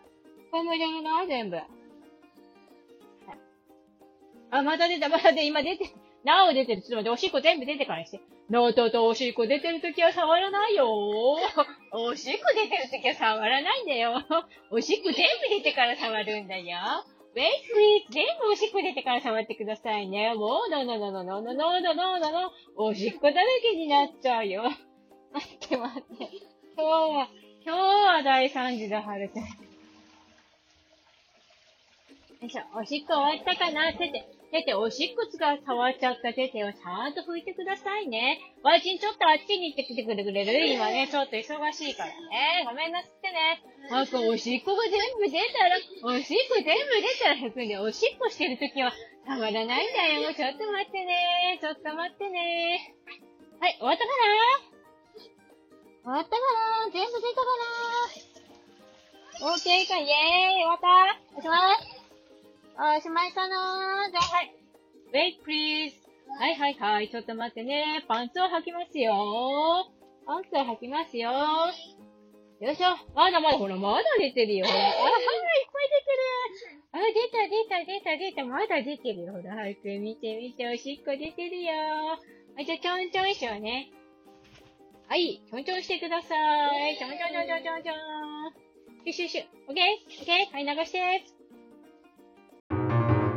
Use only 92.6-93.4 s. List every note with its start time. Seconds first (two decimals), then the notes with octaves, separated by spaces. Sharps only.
92.70 G#2 B2
92.90 A#2
93.00 A#2
93.08 G#2 B2
93.21 A#2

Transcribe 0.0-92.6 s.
これも入れるの？全部。あ、また出た、また出た、今出て、なお出てる。ちょっと待って、おしっこ全部出てからにして。ノートとおしっこ出てるときは触らないよおしっこ出てるときは触らないんだよ。おしっこ全部出てから触るんだよ。ウェイスイーツ全部おしっこ出てから触ってくださいね。もう、ノーノーノーノーノーノノノおしっこだらけになっちゃうよ。待って待って。今日は、今日は大惨事だ、はるちゃん。よいしょ、おしっこ終わったかな？てて。てて、おしっこつが触っちゃったててをちゃんと拭いてくださいね。わいちんちょっとあっちに行ってきてくれる今ね、ちょっと忙しいからね。ごめんなさってね。あくおしっこが全部出たら、おしっこ全部出たら拭くんで、おしっこしてるときはたまらないんだよ。ちょっと待ってね。ちょっと待ってね。はい、終わったかな？終わったかな？全部出たかな？オーケーか、イェーイ終わった？おしまいおしまいかなじゃあ、はい。wait please. はいはいはい。ちょっと待ってね。パンツを履きますよ。パンツを履きますよ。よいしょ。まだまだ、ほら、まだ出てるよ。ほら。あ、はい、いっぱい出てる。あ、出た、出た、出た、出た。まだ出てるよ。ほら、早く見て見て。おしっこ出てるよ。はい、じゃあ、ちょんちょんしようね。はい、ちょんちょんしてください。ちょんちょんちょんちょんちょんちょん。シュシュシュ。オッケー？オッケー？はい、流して。